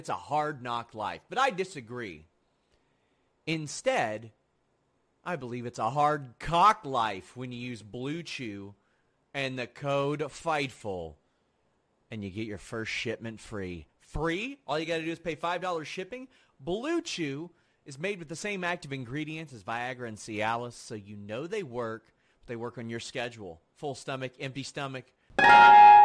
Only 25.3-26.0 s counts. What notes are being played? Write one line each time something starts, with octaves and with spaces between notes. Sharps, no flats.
G#5
A#5
F5